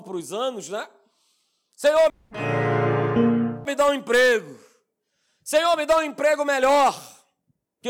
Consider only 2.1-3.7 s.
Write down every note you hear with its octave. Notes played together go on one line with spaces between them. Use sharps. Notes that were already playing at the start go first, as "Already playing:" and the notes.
F#2 A#2 D3 F3 G#3
A#3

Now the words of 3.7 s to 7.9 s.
me dá um emprego. Senhor, me dá um emprego melhor que